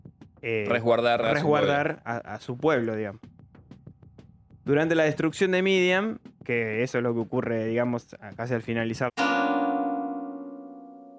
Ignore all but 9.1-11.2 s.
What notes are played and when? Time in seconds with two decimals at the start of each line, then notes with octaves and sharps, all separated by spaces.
9.17 F#3 A#3 B3 C#4 D4 F4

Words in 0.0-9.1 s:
eh, Resguardar. a su resguardar a, a su pueblo, digamos. Durante la destrucción de Midian, que eso es lo que ocurre, digamos, casi al finalizar